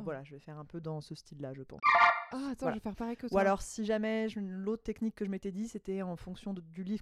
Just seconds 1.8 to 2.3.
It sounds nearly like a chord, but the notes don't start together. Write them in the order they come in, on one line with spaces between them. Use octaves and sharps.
D6 C6 A#5 A5 F5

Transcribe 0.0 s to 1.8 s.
Voilà, je vais faire un peu dans ce style-là, je pense.